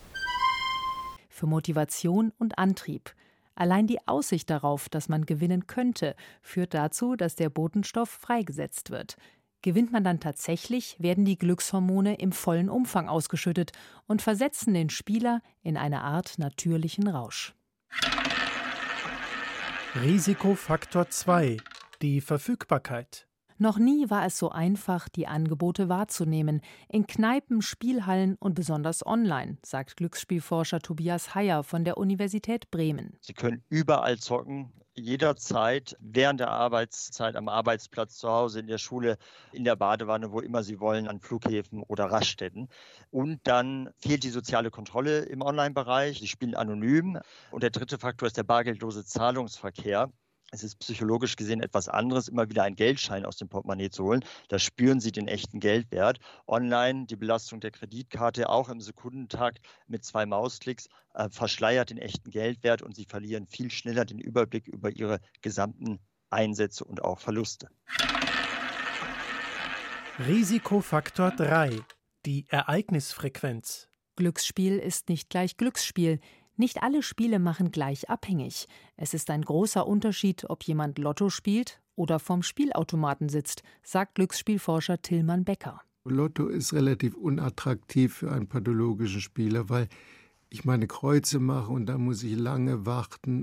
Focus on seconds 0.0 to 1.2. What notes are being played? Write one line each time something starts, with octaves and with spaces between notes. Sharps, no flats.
G6
B5
C6